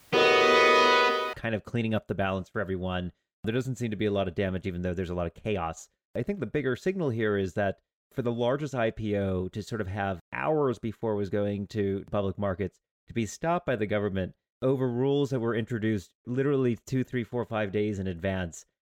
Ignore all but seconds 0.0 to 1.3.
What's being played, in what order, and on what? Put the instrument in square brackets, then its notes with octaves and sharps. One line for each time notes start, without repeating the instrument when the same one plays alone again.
[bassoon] A2 [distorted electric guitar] B3 [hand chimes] F#4 G4 A#4 [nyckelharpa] D#5